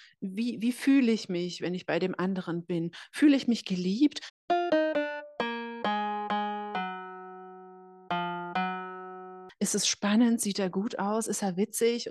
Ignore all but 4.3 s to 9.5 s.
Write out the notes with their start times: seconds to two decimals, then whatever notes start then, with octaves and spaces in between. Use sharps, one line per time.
4.50 F4
4.72 D#4
4.95 D4
5.40 A#3
5.84 G#3
6.30 G#3
6.75 F#3
8.10 F3
8.55 F#3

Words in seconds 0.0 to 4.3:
wie, wie fühle ich mich, wenn ich bei dem anderen bin? Fühle ich mich geliebt?